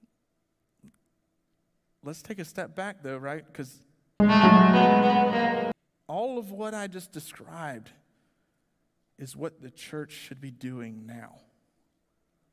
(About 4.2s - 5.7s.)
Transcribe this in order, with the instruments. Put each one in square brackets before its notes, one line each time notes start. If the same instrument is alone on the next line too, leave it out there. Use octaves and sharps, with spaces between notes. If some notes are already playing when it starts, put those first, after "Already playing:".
Already playing: [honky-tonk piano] G#3
[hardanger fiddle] A3
[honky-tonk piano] F#3
[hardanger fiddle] B3
B3
A#3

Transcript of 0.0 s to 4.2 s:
Let's take a step back, though, right? Because